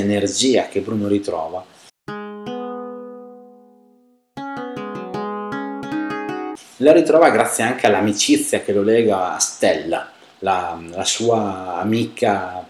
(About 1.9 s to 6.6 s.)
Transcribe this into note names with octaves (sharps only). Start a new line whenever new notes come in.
G#3
B3
C#4
B3
G#3
F#3
G#3
C#4
C#4
D#4
G#4
F#4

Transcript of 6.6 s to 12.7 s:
la ritrova grazie anche all'amicizia che lo lega a Stella, la, la sua amica